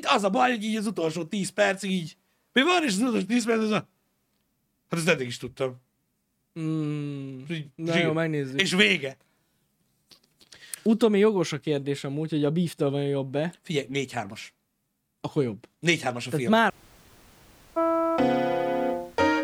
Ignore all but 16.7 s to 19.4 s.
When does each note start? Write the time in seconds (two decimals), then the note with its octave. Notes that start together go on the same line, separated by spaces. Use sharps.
17.76 E4
18.18 C#3 F3 B3
19.18 C#4 D#4 A#4